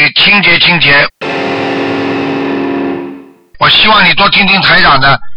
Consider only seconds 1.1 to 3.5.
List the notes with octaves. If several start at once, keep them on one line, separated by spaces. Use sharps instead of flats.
C#4 D#4 F4 G4 A4 C5